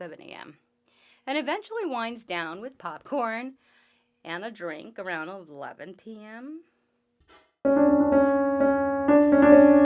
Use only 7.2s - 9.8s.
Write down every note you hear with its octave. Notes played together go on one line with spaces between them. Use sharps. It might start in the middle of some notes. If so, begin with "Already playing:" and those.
C#4
D4
C#4
D4
C#4
C#4
D4
C#4
D4
C#4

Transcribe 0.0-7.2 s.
7 a.m. and eventually winds down with popcorn and a drink around 11 p.m.